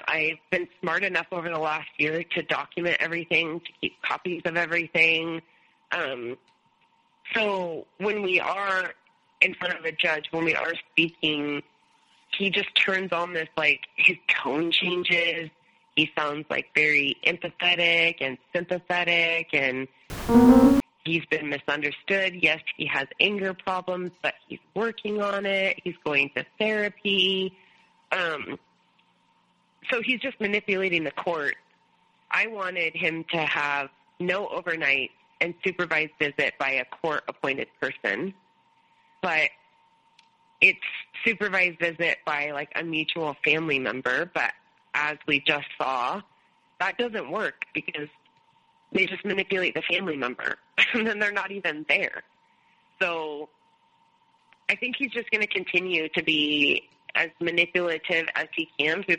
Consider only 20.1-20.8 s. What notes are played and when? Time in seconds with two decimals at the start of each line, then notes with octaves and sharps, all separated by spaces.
20.29 A#3
20.34 B3
20.44 B3
20.49 C4
20.63 C#4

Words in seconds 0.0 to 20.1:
I've been smart enough over the last year to document everything, to keep copies of everything. Um, so when we are in front of a judge, when we are speaking, he just turns on this like his tone changes. He sounds like very empathetic and sympathetic and